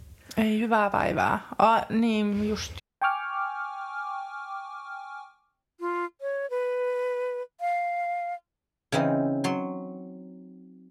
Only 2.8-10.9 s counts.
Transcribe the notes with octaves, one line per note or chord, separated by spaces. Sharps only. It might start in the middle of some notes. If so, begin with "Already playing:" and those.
G5 G#5 C#6 D6 F6
F4
C#5
B4
F5
C#3 E3 C4 D#4
F#3 C6